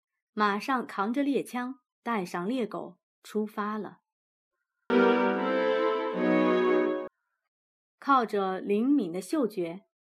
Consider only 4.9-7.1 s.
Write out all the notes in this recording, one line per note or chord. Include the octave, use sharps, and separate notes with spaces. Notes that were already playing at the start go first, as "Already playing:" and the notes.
Already playing: G3 B3 E4 G4 A#4
C4 E4 A4
F#3 B3 D#4 G#4 C#5